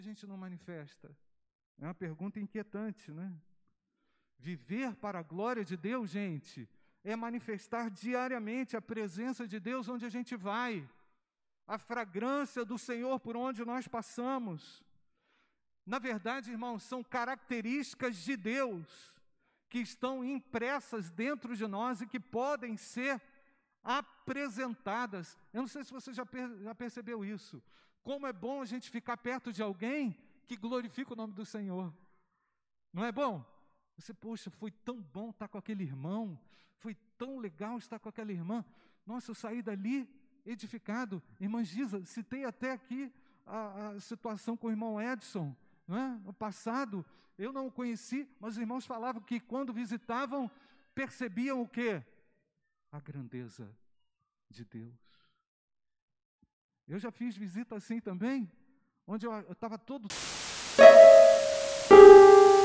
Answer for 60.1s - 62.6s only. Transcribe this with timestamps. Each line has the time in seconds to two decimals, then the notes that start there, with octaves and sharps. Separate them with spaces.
60.79 C#5 D#5 E5
61.91 G4 G#4